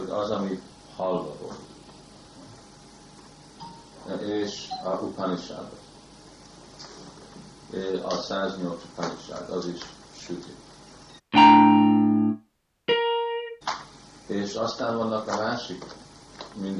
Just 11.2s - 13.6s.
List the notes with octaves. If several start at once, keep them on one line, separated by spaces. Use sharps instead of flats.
A2 D4 G5 A#5
A#4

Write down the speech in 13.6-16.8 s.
És aztán vannak a másik, mind